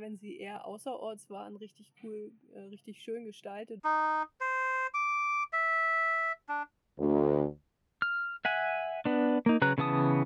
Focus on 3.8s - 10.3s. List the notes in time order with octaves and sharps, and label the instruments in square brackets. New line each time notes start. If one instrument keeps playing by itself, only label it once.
[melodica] D#4
C5
D6
E5
D4
[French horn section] D2
[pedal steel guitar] F6
E5 F#5 G#5
B3 D4
A#3 D#4
C#3 F#3 B4 A#5 F#6
C#3 E3 B3 A5 D#6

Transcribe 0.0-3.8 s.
wenn sie eher außerorts waren, richtig cool, äh, richtig schön gestaltet,